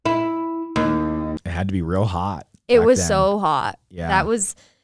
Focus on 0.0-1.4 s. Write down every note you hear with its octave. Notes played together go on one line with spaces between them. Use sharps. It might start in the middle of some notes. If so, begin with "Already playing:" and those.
E4
D#2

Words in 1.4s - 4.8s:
It had to be real hot. It was then. so hot. Yeah. That was